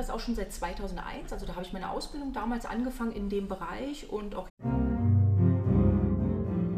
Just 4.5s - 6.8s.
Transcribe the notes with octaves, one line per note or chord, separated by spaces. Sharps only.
C2 C3 A#3
G2 B2
C3 F3
F#1 C2 G#2 C3 F3 G3
D2 C3 F#3
A2 F3 G3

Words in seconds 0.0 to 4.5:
das auch schon seit 2001, also da habe ich meine Ausbildung damals angefangen in dem Bereich und auch